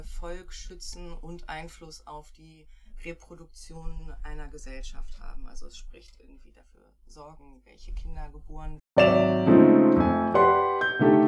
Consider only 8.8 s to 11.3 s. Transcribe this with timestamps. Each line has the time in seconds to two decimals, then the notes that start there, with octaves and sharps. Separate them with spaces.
8.97 G#1 F#3 D5 E5 E7 F7
9.47 C#3 F3 G#3 A3 C4 D#4
9.96 F2 A3 G#5
10.34 G4 B4 D5 F#5 C6
10.81 G6
10.99 D3 D#3 A3 G4 A4